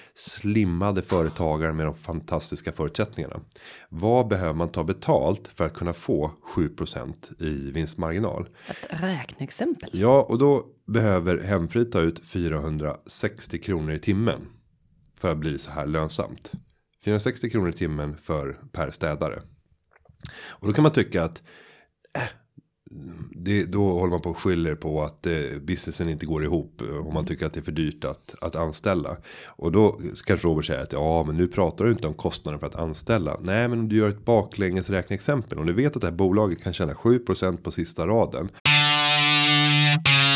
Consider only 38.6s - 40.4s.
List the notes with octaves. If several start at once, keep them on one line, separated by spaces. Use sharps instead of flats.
D3
C#3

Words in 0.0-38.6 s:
slimmade företagaren med de fantastiska förutsättningarna. Vad behöver man ta betalt för att kunna få 7% i vinstmarginal? Ett räkneexempel. Ja, och då behöver Hemfrid ta ut 460 kronor i timmen. För att bli så här lönsamt. 460 kronor i timmen för per städare. Och då kan man tycka att äh, det, då håller man på och skyller på att eh, businessen inte går ihop. Om Och man tycker att det är för dyrt att, att anställa. Och då kanske Robert säger att ja men nu pratar du inte om kostnaden för att anställa. Nej men om du gör ett baklänges räkneexempel. Om du vet att det här bolaget kan tjäna 7% på sista raden.